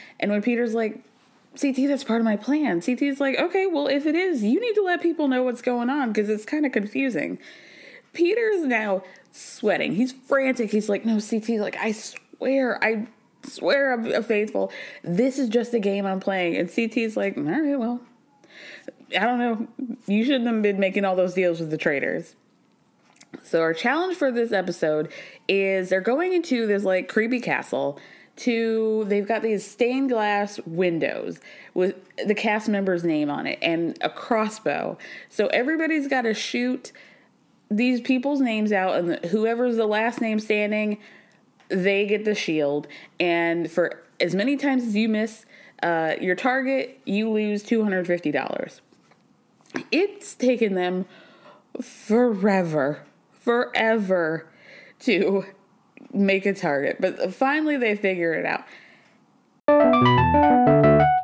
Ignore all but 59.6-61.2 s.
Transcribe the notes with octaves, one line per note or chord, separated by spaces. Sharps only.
D4 D5
B3 E5
D6
B2 B5
E2 A5
D4
F#5
B3
D3 E5
D2 E5
F#5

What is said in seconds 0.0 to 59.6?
And when Peter's like, CT, that's part of my plan. CT's like, okay, well, if it is, you need to let people know what's going on because it's kind of confusing. Peter's now sweating. He's frantic. He's like, no, CT, like, I swear, I swear I'm a faithful. This is just a game I'm playing. And CT's like, all right, well, I don't know. You shouldn't have been making all those deals with the traitors. So our challenge for this episode is they're going into this like creepy castle to they've got these stained glass windows with the cast member's name on it and a crossbow. So everybody's got to shoot these people's names out, and whoever's the last name standing, they get the shield. And for as many times as you miss uh, your target, you lose $250. It's taken them forever, forever to make a target, but finally they figure it out.